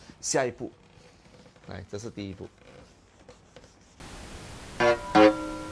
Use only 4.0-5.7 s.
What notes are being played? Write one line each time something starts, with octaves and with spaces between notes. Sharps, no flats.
A#2
G#2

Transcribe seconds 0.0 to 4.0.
下一步，来，这是第一步。